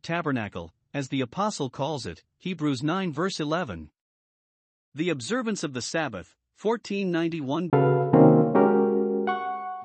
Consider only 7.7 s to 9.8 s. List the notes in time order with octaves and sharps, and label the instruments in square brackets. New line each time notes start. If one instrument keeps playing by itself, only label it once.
[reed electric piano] C#3 F#4 A4 B4 F5
C3 D#3 F#3 A#3 C4 C#4
G#3 C#4 F#4 G4 A#4
F#5 C#6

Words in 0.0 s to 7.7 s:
tabernacle, as the Apostle calls it, Hebrews 9 verse 11. The observance of the Sabbath, 1491